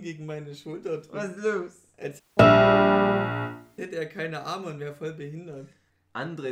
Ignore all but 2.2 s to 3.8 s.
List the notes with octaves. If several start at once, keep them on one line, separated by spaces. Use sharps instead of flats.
A#1 G3 E5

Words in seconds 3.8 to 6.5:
hätte er keine Arme und wäre voll behindert. André,